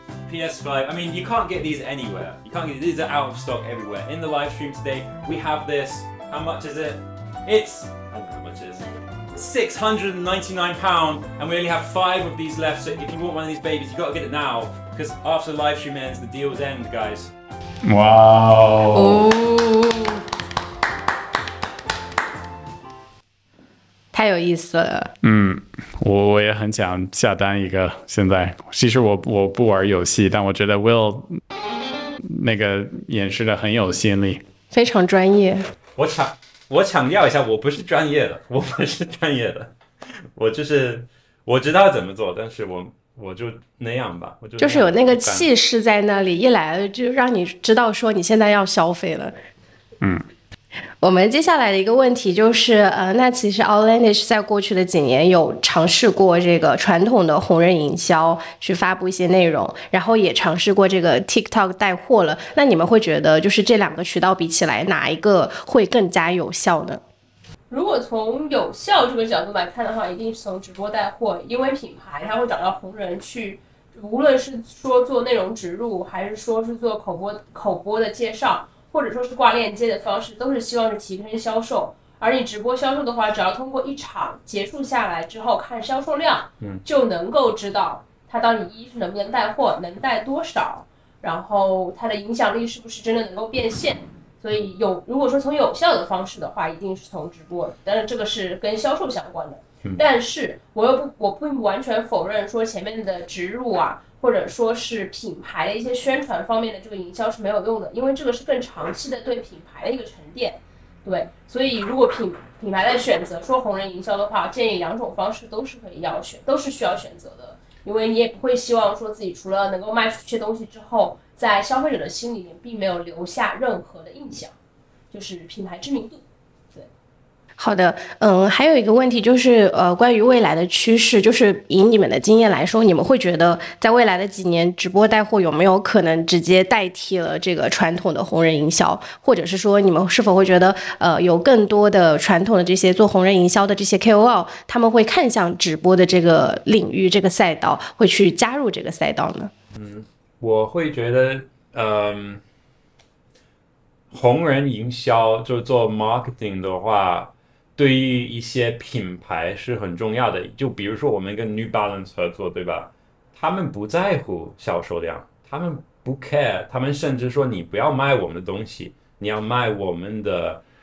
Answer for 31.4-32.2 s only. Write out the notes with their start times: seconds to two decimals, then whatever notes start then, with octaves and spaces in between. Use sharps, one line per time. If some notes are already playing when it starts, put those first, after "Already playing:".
31.52 G4
31.56 G#4
31.63 G#3
31.69 A#3
31.80 C4
31.93 D4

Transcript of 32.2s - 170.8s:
那个演示的很有吸引力，非常专业。我抢我强调一下，我不是专业的，我不是专业的。我就是我知道怎么做，但是我我就那样吧，我就就是有那个气势在那里，一来了就让你知道说你现在要消费了。嗯。我们接下来的一个问题就是，呃，那其实 Outlandish 在过去的几年有尝试过这个传统的红人营销，去发布一些内容，然后也尝试过这个 TikTok 带货了。那你们会觉得，就是这两个渠道比起来，哪一个会更加有效呢？如果从有效这个角度来看的话，一定是从直播带货，因为品牌它会找到红人去，无论是说做内容植入，还是说是做口播口播的介绍，或者说是挂链接的方式，都是希望是提升销售。而你直播销售的话，只要通过一场结束下来之后看销售量，就能够知道它到底一是能不能带货，能带多少，然后它的影响力是不是真的能够变现。所以有，如果说从有效的方式的话，一定是从直播，但是这个是跟销售相关的。但是我又不，我并不完全否认说前面的植入啊，或者说是品牌的一些宣传方面的这个营销是没有用的，因为这个是更长期的对品牌的一个沉淀。对，所以如果品品牌在选择说红人营销的话，建议两种方式都是可以要选，都是需要选择的，因为你也不会希望说自己除了能够卖出去东西之后，在消费者的心里面并没有留下任何的印象，就是品牌知名度。好的，嗯，还有一个问题就是，呃，关于未来的趋势，就是以你们的经验来说，你们会觉得在未来的几年，直播带货有没有可能直接代替了这个传统的红人营销，或者是说，你们是否会觉得，呃，有更多的传统的这些做红人营销的这些 KOL，他们会看向直播的这个领域、这个赛道，会去加入这个赛道呢？我会觉得，嗯，红人营销就做 marketing 的话，对于一些品牌是很重要的。就比如说我们跟 New Balance 合作，对吧？他们不在乎销售量，他们不 care，他们甚至说你不要卖我们的东西，你要卖我们的